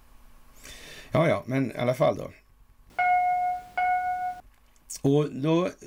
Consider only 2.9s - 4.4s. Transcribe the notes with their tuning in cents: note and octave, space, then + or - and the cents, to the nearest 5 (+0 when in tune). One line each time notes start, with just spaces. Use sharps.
F#5 -40
F#5 -25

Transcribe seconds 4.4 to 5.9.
Och då